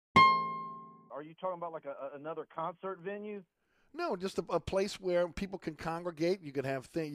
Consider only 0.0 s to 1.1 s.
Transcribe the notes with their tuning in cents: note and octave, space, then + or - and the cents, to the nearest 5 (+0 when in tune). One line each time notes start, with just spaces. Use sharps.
C6 +30